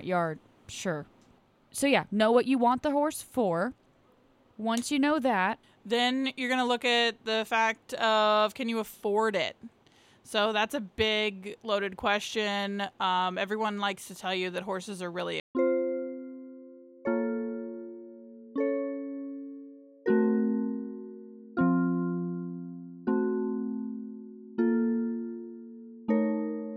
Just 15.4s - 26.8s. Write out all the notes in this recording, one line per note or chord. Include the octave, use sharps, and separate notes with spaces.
C4 F4 C5
A#3 F4 A4 C#5
C#4 A4 C#5
A3 C4 F#4 A#4
F3 C4 F4
A3 C4 F#4
A#3 F4 A4
A3 D#4 A#4 C#5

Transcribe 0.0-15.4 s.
yard, sure. So yeah, know what you want the horse for. Once you know that, Then you're going to look at the fact of can you afford it? So that's a big loaded question. Um, everyone likes to tell you that horses are really